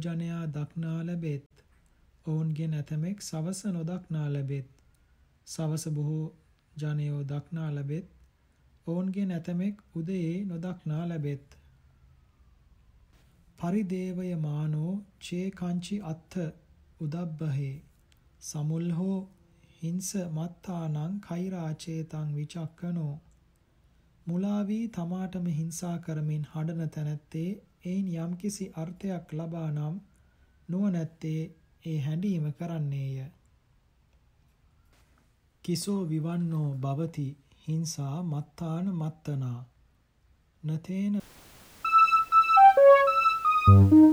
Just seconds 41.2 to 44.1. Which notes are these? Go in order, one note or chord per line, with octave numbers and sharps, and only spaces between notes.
E6
E6
G5
C#5
E6
D#6
G2
D#4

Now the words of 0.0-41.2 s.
ජනයා දක්නා ලැබෙත්. ඔවුන්ගේ නැතමෙක් සවස නොදක්නා ලැබෙත්. සවස බොහෝ ජනයෝ දක්නා ලැබෙත්. ඔවුන්ගේ නැතමෙක් උදයේ නොදක්නා ලැබෙත්. පරිදේවය මානෝ චේ කංචි අත්ථ උදබ්බහේ. සමුල් හෝ හිංස මත්තානං කෛරාචේතං විචක්කනෝ. මුලා වී තමාටම හිංසා කරමින් හඬන තැනැත්තේ එයින් යම්කිසි අර්ථයක් ලබා නම් නුවණැත්තේ ඒ හැඬීම කරන්නේය. කිසෝ විවන්නෝ භවති හිංසා මත්තාන මත්තනා. නතේන